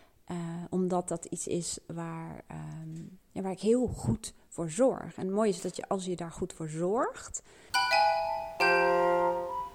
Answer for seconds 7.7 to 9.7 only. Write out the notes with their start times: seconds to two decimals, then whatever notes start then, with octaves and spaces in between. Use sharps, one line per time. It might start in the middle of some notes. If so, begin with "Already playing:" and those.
7.74 G5 A5 B5 F#6
7.91 E5 G5 G#5
8.60 F3 G4 G5 A#5 G6
9.49 B5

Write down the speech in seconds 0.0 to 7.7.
Uh, omdat dat iets is waar, um, ja, waar ik heel goed voor zorg. En het mooie is dat je als je daar goed voor zorgt,